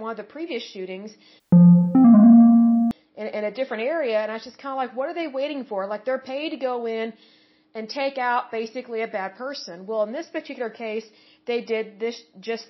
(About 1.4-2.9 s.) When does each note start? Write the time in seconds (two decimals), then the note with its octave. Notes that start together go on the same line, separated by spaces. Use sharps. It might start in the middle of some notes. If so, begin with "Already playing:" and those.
1.52 F3
1.95 C4
2.04 A#3
2.14 G#3
2.23 A#3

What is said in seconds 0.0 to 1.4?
one of the previous shootings